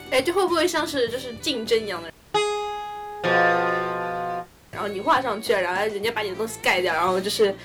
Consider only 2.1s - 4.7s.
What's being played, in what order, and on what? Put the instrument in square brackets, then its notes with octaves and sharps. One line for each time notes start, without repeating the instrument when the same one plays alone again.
[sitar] G#4
B2 F3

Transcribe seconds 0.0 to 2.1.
哎，这会不会像是就是竞争一样的？